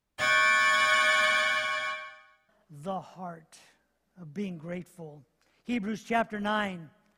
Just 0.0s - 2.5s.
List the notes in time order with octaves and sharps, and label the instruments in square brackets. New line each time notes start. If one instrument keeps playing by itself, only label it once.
[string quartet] D#5 G5 C#6 F#6 G#6 A6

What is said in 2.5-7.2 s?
the heart, of being grateful. Hebrews chapter 9